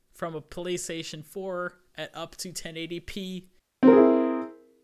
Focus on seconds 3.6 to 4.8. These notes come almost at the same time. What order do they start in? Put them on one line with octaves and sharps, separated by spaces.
C4 A#4 G#4 E4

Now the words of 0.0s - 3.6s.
from a PlayStation 4 at up to 1080p,